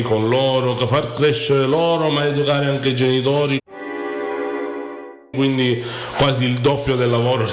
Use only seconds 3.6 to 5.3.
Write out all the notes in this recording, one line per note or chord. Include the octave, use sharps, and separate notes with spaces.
C#4 D4 F4 G4 G#4 B4